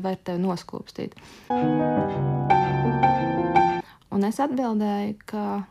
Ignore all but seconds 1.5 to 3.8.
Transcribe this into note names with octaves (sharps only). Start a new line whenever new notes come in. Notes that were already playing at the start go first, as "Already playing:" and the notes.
Already playing: B3 F#5 G#5
D#3
D#4
G3
C#2
C#2
F#3 G5 A5
C#2
A#3
C4 G5 A5
E3
F4
F3 G5 A5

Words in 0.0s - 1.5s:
vai tevi noskūpstīt?